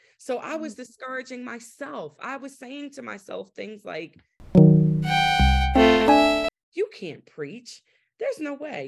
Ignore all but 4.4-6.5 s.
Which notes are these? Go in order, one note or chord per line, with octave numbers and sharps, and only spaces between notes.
D#3 F#3
F#5 G5
C2
A3 C4 F4
D4 E5 G#5